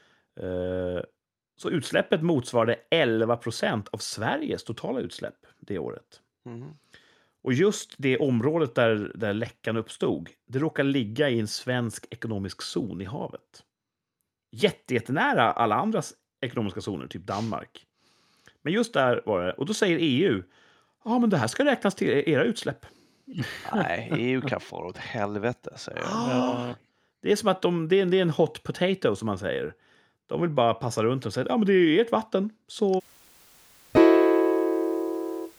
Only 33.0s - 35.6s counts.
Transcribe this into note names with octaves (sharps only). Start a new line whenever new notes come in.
E4 F#4 A4 C5 D#5